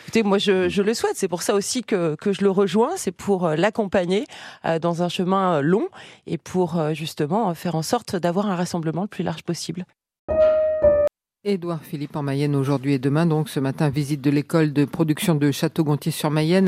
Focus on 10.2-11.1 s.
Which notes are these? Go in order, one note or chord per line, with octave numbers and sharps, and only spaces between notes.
D#5
D5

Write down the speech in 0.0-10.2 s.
Écoutez, moi je, je le souhaite. C'est pour ça aussi que, que je le c'est pour euh, l'accompagner euh, dans un chemin euh, long et pour justement faire en sorte d'avoir un rassemblement le plus large possible.